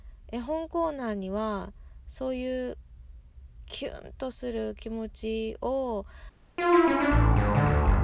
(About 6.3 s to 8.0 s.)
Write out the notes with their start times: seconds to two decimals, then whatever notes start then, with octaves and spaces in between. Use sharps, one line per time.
6.58 F4
6.73 E4
6.87 C#4
7.00 D4
7.11 A1
7.36 G#2
7.55 D3
7.66 D2
7.85 G1